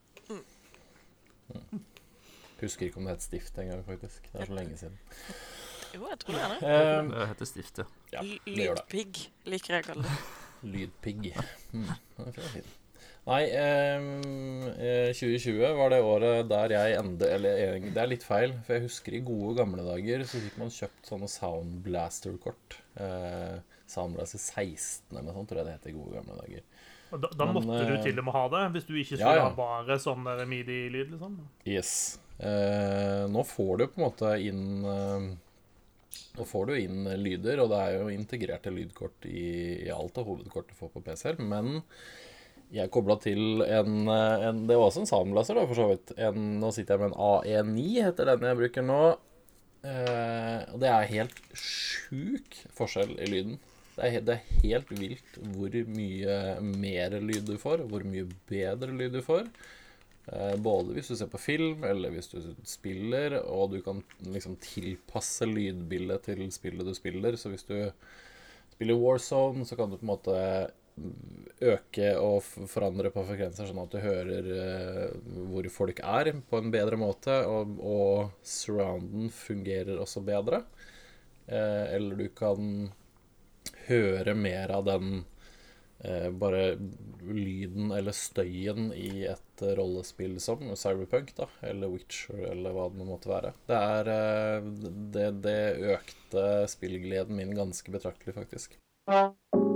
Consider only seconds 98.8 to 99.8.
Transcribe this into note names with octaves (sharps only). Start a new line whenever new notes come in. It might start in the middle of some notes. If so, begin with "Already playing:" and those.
G3
A#2 G#3 C#4 G4 C#5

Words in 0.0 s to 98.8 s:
Mm. Husker ikke om det het stift engang, faktisk. Det er så lenge siden. Jo, jeg tror det er det. Eh, Det heter Stift, ja. ja, det. Lydpigg, liker jeg å kalle det. Lydpigg. Mm, det er fin. Nei, eh, 2020 var det året der jeg ende Eller det er litt feil, for jeg husker i gode gamle dager så fikk man kjøpt sånne Sound Blaster-kort. Eh, Soundblaster 16 eller noe sånt, tror jeg det het i gode gamle dager. Og Da, da Men, måtte du eh, til og med ha det, hvis du ikke skulle ja. ha bare sånn midi-lyd. liksom. Yes. Eh, nå får du på en måte inn eh, Nå får du inn lyder, og det er jo integrerte lydkort i, i alt av hovedkortet du får på PC-er, men jeg kobla til en, eh, en Det var også en Samlaser, da, for så vidt. En, nå sitter jeg med en AE9, heter den jeg bruker nå. Eh, og det er helt sjuk forskjell i lyden. Det er, det er helt vilt hvor mye mer lyd du får, hvor mye bedre lyd du får. Eh, Både hvis du ser på film, eller hvis du spiller, og du kan liksom tilpasse lydbildet til spillet du spiller. Så hvis du spiller Warzone, så kan du på en måte øke og forandre på frekvenser, sånn at du hører eh, hvor folk er, på en bedre måte, og, og surrounden fungerer også bedre. Eh, eller du kan høre mer av den bare lyden eller støyen i et eh, rollespill som Cyberpunk, da, eller Witcher, eller hva det måtte være. Det er eh, det, det økte spillgleden min ganske betraktelig, faktisk.